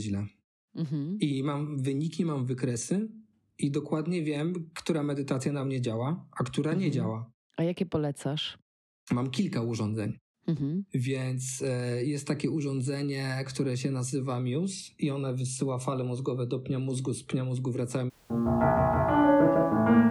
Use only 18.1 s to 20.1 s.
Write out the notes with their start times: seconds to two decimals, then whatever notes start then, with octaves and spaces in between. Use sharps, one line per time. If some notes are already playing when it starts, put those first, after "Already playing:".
18.30 A#2
18.46 A#1
18.61 A#1
18.77 A#1
18.93 A#1
19.08 D4
19.24 C#4
19.40 E3
19.55 E3
19.71 A2
19.86 A#3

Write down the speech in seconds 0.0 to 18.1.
źle. Mhm. I mam wyniki, mam wykresy i dokładnie wiem, która medytacja na mnie działa, a która nie mhm. działa. A jakie polecasz? Mam kilka urządzeń. Mhm. Więc e, jest takie urządzenie, które się nazywa Muse i one wysyła fale mózgowe do pnia mózgu, z pnia mózgu wracają